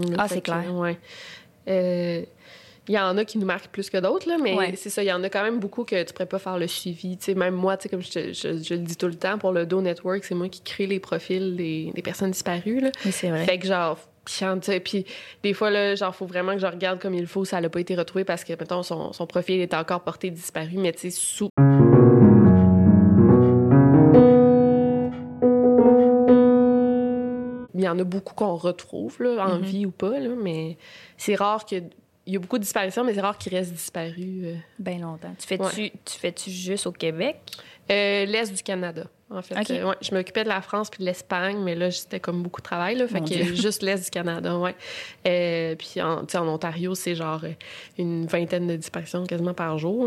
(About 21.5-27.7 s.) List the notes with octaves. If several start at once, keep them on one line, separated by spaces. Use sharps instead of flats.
C#3
A#2
B2
A#2
G#2
F#2
G#2
A#2
B2
C#3
D#3
B3
B3
B3
A#3
B3
B3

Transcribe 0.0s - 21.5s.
là. Ah, c'est que, clair. ouais. Euh, il y en a qui nous marquent plus que d'autres, là, mais Ouais. c'est ça, il y en a quand même beaucoup que tu pourrais pas faire le suivi. Tu sais, même moi, comme je, je- je le dis tout le temps, pour le Do Network, c'est moi qui crée les profils des, des personnes disparues. Là. C'est vrai. Fait que genre, puis des fois, là, genre, faut vraiment que je regarde comme il faut, ça n'a pas été retrouvé parce que, mettons, son, son profil est encore porté disparu, mais tu sais,